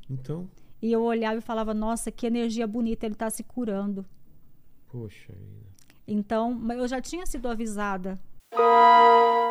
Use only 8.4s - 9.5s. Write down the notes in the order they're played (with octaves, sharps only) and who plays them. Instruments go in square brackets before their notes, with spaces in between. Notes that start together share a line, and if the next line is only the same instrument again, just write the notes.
[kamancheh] A#3 B5 [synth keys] A#4 D#6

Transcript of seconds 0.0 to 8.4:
Então, E eu olhava e falava, nossa, que energia bonita, ele tá se curando. poxa vida. Então, eu já tinha sido avisada